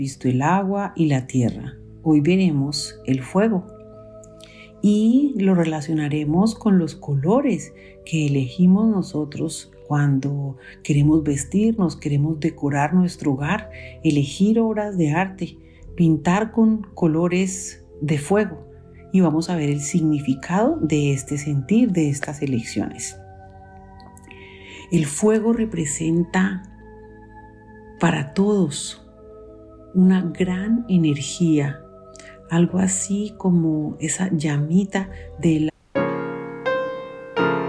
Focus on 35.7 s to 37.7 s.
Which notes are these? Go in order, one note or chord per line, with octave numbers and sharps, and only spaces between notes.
C#3 F3 A#3 C#5
C5
C#3 F3 A3 A#4